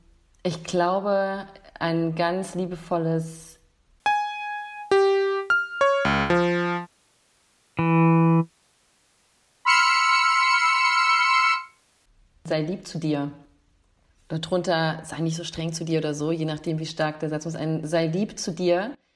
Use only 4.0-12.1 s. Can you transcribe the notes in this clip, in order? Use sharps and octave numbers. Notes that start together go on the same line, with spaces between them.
G#5
G4
F6
C#5
C#2
F3
E3
B5 C6 E6 F6 C#7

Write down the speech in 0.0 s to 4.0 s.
Ich glaube, ein ganz liebevolles